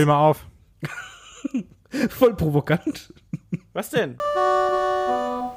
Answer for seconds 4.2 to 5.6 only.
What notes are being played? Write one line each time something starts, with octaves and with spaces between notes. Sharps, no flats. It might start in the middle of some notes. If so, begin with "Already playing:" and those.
Already playing: D5
F#4
F#4
B3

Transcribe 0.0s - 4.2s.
Zähl mal auf. Voll provokant. Was denn?